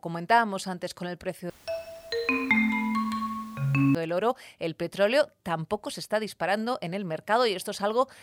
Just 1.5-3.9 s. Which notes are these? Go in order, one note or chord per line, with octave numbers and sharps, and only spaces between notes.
E5
A#4
C4
A3
B5
C#6
C#6
C#3
C#4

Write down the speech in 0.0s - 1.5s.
comentábamos antes con el precio